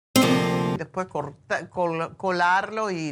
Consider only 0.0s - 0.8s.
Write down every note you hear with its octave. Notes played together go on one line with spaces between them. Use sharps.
C4
D2 C3 F3 A#3